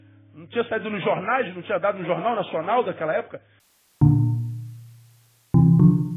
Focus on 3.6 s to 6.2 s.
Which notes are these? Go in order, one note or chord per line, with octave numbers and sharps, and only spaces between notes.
A#2 D3
C3 E3
D3 F3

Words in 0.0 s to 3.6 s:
Não tinha saído nos jornais, não tinha dado no Jornal Nacional daquela época?